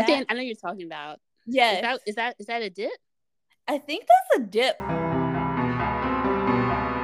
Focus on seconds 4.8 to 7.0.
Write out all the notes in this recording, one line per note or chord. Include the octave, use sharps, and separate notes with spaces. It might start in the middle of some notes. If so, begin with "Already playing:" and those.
Already playing: C#2 C3 G3 A#5
E3
C3
C#2
B2
C#2
C4
G3
B2
C#2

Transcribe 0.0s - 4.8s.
I think I know you're talking about. Yeah. Is that is that is that a dip? I think that's a dip.